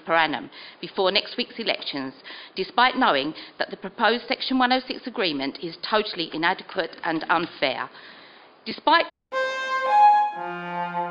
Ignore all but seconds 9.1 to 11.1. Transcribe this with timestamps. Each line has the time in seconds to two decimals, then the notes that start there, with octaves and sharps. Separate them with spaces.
9.33 C5
9.89 G#5
10.36 F3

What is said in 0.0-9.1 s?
per annum before next week's elections, despite knowing that the proposed Section 106 agreement is totally inadequate and unfair. Despite